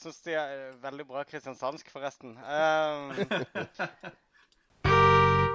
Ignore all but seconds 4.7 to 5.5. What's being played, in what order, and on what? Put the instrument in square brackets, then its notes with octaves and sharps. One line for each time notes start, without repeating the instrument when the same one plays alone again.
[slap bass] F#1 [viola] G4 A#4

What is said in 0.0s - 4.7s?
syns de er veldig bra kristiansandsk, forresten. Um,